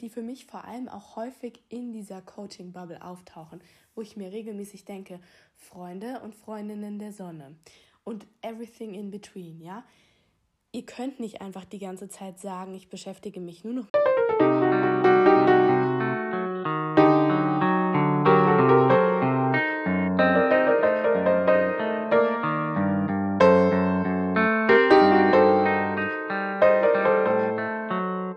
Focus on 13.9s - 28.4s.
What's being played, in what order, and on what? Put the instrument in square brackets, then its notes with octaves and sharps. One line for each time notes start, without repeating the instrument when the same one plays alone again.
[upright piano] D5
C5
A#4
A4
[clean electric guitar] C3 [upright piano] D#4 G4
[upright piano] F#4
[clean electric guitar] G3
[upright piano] F#4
[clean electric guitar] G3 [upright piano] F#4
[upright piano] D#4 G4
[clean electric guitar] C3
[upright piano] F#4
[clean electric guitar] C3
A3
F#3
D#3
[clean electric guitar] D3 [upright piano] D#4 G4
[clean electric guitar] F#3
F#3
D3
[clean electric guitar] F#3 [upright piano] G4 A#4
[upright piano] F#4 A4
[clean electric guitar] C3
[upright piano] G4 A#4
[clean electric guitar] F#3 [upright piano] A4 C5
[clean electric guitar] C3
D#4
F#2
[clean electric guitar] C4 [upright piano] C5 D#5
[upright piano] A#4 D5
[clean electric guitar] D#4 [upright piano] C5 D#5
[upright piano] A#4 D5
[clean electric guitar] A3 [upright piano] C5 D#5
[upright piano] A#4 D5
[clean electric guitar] F#2
[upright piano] C5 D#5
[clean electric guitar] D#4 [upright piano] C5 D#5
[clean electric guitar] A3
[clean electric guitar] A#3 [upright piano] A#4 D5
[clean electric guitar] D#3
G2
G2
[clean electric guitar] F#2 [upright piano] A4 C5
[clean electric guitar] F#2
F#2
A3
[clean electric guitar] C4 [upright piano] G4 A#4
[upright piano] D#4 G4
[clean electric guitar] G2
[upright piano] F#4
[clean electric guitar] G2 [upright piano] A4 C5
[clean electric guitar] D#4
D#4
G3
[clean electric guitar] D#4 [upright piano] C5 D#5
[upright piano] A#4 D5
[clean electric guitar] G3
[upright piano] A4 C5
[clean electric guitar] A2 [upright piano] A4 C5
[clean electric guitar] A3
F#3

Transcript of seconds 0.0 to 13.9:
die für mich vor allem auch häufig in dieser Coaching-Bubble auftauchen, wo ich mir regelmäßig denke, Freunde und Freundinnen der Sonne und everything in between, ja. Ihr könnt nicht einfach die ganze Zeit sagen, ich beschäftige mich nur noch